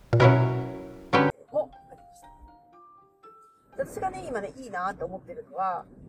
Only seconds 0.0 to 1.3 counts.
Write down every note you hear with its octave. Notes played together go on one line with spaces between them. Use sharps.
A#2
B2 F#3 C#4 E4 A#4
D3 F#3 C#4 G4 B4